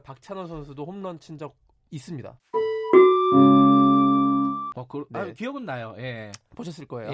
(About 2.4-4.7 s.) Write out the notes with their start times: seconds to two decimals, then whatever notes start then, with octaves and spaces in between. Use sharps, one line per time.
2.54 A4 B5
2.93 F#4 D6
3.32 C#3 G#3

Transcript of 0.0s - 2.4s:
박찬호 선수도 홈런 친 적 있습니다.